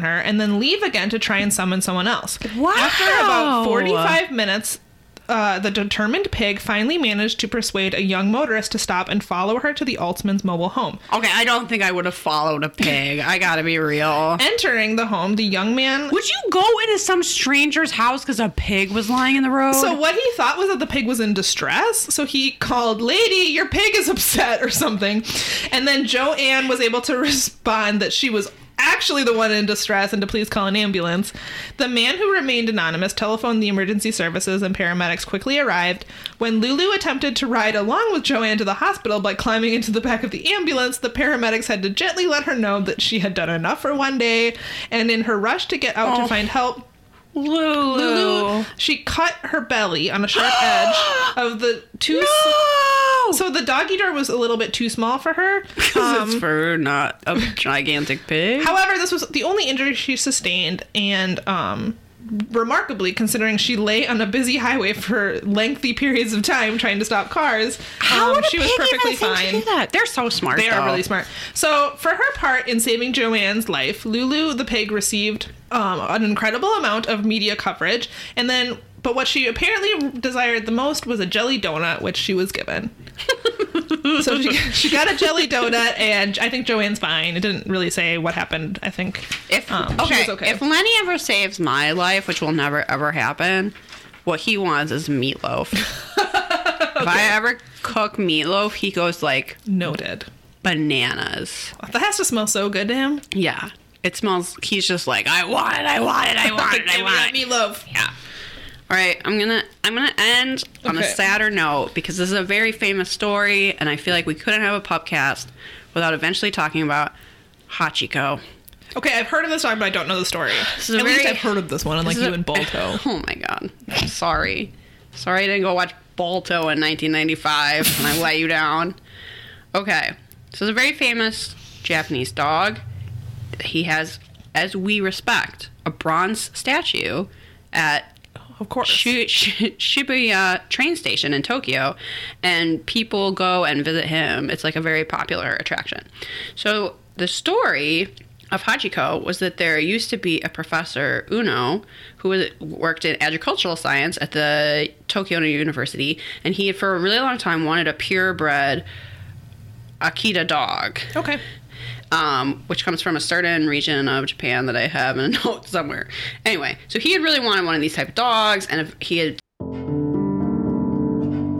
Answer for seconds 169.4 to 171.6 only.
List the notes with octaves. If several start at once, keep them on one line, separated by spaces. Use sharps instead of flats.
F1
D3
G3
D#2
F1
D3
G1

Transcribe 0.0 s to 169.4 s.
her and then leave again to try and summon someone else. Wow. After about 45 minutes, uh, the determined pig finally managed to persuade a young motorist to stop and follow her to the Altman's mobile home. Okay, I don't think I would have followed a pig. I gotta be real. Entering the home, the young man. Would you go into some stranger's house because a pig was lying in the road? So what he thought was that the pig was in distress, so he called, "Lady, your pig is upset" or something. And then Joanne was able to respond that she was actually the one in distress and to please call an ambulance. The man who remained anonymous telephoned the emergency services and paramedics quickly arrived. When Lulu attempted to ride along with Joanne to the hospital by climbing into the back of the ambulance, the paramedics had to gently let her know that she had done enough for one day, and in her rush to get out Oh. to find help, Lulu. Lulu, she cut her belly on a sharp edge of the too. No! So the doggy door was a little bit too small for her. Because it's Um, for not a gigantic pig. however, this was the only injury she sustained, and um, remarkably, considering she lay on a busy highway for lengthy periods of time trying to stop cars, How um, she was perfectly fine. do that? They're so smart. They are really smart. So, for her part in saving Joanne's life, Lulu the pig received um, an incredible amount of media coverage, and then, but what she apparently desired the most was a jelly donut, which she was given. so she, she got a jelly donut, and I think Joanne's fine. It didn't really say what happened. I think If um, she okay, was okay. if Lenny ever saves my life, which will never ever happen, what he wants is meatloaf. If I ever cook meatloaf, he goes like Noted. bananas. That has to smell so good to him. Yeah, it smells. He's just like, I want it, I want it, I want it, I Give me that want it. meatloaf. Yeah. All right, I'm gonna I'm gonna end on a sadder note because this is a very famous story, and I feel like we couldn't have a pupcast without eventually talking about Hachiko. Okay, I've heard of this song, but I don't know the story. is At least I've heard of this one, unlike This you a- and Balto. Oh my god. Sorry. Sorry I didn't go watch Balto in 1995 and I let you down. Okay. So it's a very famous Japanese dog. He has, as we respect, a bronze statue at Of course. Shi- Shi- Shibuya train station in Tokyo, and people go and visit him. It's like a very popular attraction. So the story of Hachiko was that there used to be a professor Ueno who was, worked in agricultural science at the Tokyo University, and he had for a really long time wanted a purebred Akita dog Okay. Um, which comes from a certain region of Japan that I have in a note somewhere. Anyway, so he had really wanted one of these type of dogs, and he had